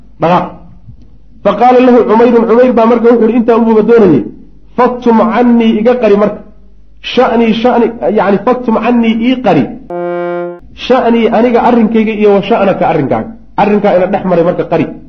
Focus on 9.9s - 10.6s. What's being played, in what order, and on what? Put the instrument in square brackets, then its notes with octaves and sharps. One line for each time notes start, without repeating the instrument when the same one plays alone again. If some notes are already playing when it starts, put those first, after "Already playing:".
Already playing: [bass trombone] F3